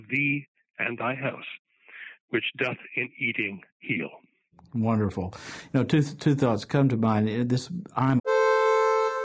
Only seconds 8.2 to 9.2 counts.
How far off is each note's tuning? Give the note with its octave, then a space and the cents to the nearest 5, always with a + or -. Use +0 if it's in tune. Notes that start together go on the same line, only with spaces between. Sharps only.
A4 +0 C5 -5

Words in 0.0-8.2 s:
thee and thy house, which doth in eating heal. Wonderful. You know, two two thoughts come to mind. This I'm